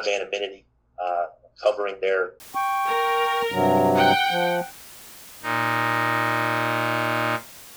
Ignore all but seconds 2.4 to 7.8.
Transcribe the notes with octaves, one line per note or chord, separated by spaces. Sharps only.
G5 C#6
A#4 A#5
G2 C3 F#3
F#5 G5
F3
A#2 D#4